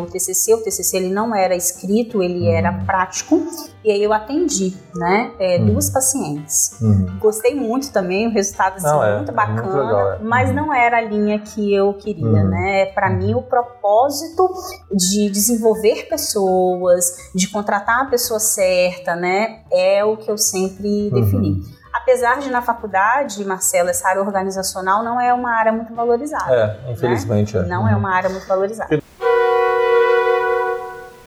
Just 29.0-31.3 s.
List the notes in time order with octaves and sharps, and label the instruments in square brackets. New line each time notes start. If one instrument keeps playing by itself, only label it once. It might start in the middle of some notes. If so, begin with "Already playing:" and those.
[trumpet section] F#4 B4 [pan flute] A#4